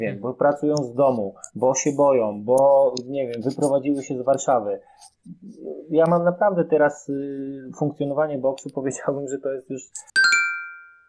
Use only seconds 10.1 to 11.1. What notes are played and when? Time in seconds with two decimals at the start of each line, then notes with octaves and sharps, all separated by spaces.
10.16 G6
10.24 F6
10.32 D7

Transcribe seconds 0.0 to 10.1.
wiem, bo pracują z domu, bo się boją, bo nie wiem, wyprowadziły się z Warszawy. Ja mam naprawdę teraz y, funkcjonowanie boksu, powiedziałbym, że to jest już